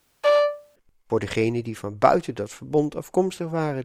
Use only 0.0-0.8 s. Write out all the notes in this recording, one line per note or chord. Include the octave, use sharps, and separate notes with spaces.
D5